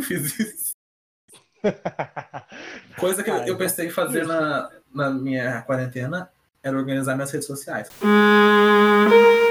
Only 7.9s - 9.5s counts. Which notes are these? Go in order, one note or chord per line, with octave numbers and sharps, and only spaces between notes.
G#3
A#4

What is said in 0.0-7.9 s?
eu fiz isso? Coisa que eu- Ai, eu pensei em fazer na, na minha quarentena era organizar minhas redes sociais.